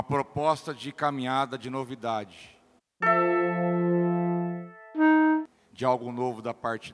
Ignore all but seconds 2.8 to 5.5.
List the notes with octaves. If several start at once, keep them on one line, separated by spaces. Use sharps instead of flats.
F3 A4 E5
D#4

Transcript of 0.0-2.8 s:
proposta de caminhada, de novidade,